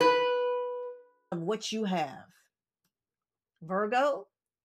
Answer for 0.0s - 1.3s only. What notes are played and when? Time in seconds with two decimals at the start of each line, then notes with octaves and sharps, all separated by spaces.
0.01 B4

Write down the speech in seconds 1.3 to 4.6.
of what you have. Virgo,